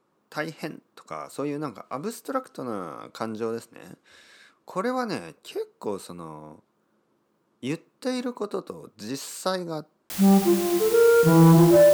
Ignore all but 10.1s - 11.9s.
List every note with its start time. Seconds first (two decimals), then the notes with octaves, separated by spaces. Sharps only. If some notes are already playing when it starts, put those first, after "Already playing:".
10.19 G3
10.45 F4
10.79 A4
10.91 A#4
11.24 E3
11.56 F4
11.72 D5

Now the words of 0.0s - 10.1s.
大変とかそういうなんかアブストラクトな感情ですね。これはね結構その言っていることと実際が